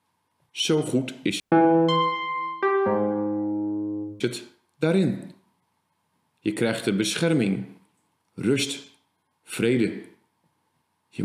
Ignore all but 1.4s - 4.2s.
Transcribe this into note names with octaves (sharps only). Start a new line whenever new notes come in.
E3
C6
G4
G#2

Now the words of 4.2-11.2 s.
het daarin. Je krijgt de bescherming, rust, vrede. Je